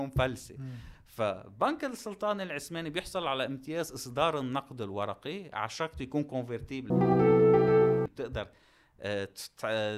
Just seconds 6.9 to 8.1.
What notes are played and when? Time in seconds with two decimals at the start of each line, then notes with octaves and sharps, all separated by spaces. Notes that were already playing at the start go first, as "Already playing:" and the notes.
Already playing: C3 F#3 B3 E4
7.01 G4
7.11 G4
7.19 A4
7.39 A4
7.54 G4
7.67 A4
7.82 G4